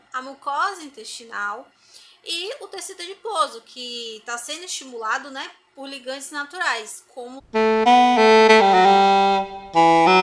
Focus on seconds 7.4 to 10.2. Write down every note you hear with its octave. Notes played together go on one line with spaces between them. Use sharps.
A3
B3
A3
A3
G3
F#3
G3
E3
F#3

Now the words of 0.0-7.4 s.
a mucosa intestinal e o tecido adiposo, que está sendo estimulado né, por ligantes naturais, como